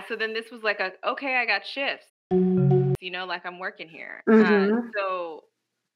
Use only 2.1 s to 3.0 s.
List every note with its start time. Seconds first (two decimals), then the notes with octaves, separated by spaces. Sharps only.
2.31 F#3 F#4 F#5
2.57 C#3
2.70 F#4 F#5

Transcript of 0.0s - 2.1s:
So then this was like a okay, I got shifts.